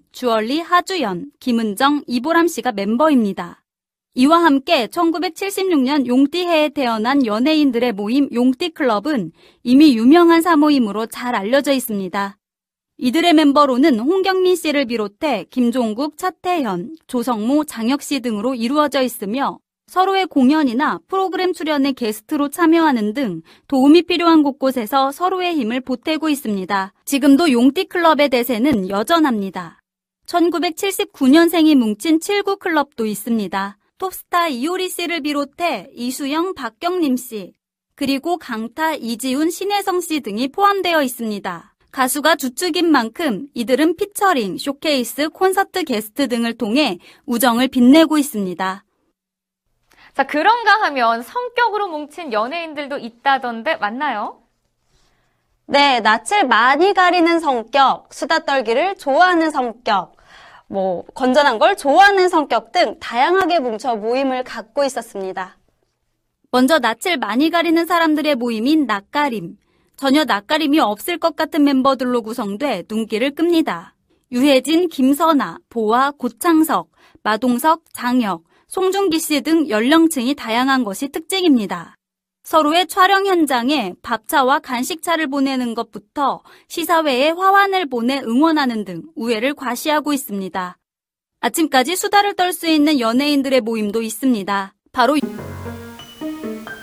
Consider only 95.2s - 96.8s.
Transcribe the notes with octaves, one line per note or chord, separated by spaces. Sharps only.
G#3
F#1
A#3
F#7
D#4
A3
G6